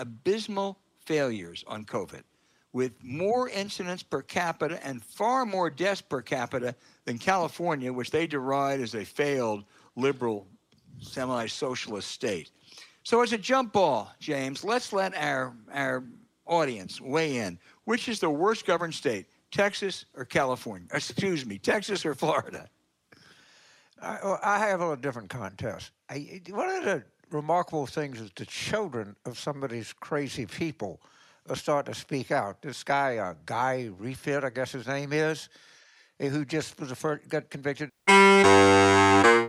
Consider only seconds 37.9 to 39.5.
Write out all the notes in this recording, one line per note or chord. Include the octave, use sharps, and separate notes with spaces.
G3
G2
A#2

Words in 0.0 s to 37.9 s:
abysmal failures on COVID, with more incidents per capita and far more deaths per capita than California, which they deride as a failed liberal semi socialist state. So, as a jump ball, James, let's let our, our audience weigh in. Which is the worst governed state, Texas or California? Excuse me, Texas or Florida? I, I have a different contest. I, one of the remarkable things is the children of some of these crazy people starting to speak out. This guy, uh, Guy Reffitt, I guess his name is, eh, who just was the first, got convicted